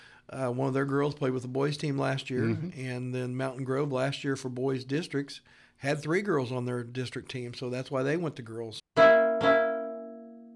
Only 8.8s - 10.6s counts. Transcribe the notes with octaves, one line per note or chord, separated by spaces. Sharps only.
A#3 C#4 E4
A#3 C#4 E4